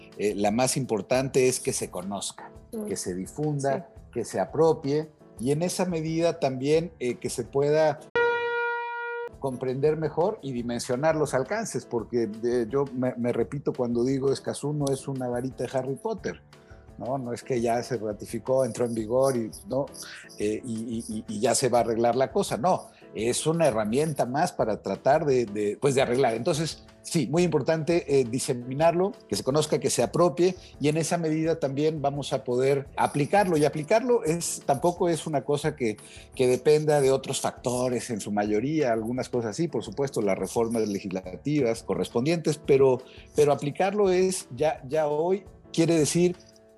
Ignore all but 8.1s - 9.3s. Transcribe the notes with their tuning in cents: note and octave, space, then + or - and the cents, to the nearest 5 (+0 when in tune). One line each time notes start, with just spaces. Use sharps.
A#4 +30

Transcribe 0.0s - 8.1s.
eh, la más importante es que se conozca, que se difunda, que se apropie y en esa medida también eh, que se pueda